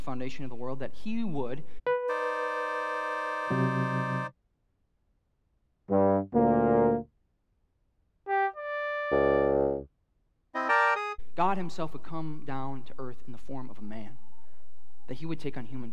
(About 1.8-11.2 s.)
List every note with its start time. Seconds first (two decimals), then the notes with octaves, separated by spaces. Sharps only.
1.87 B4
2.09 D#4 C5 D5
3.50 C3 F#3
5.90 G2
6.33 D2 A#2 A#3
8.28 G4
8.56 D5
9.11 C#2
10.55 C4 E4 D#5
10.69 A#4 D5 G5 A5 A#5
10.96 G#4 D#6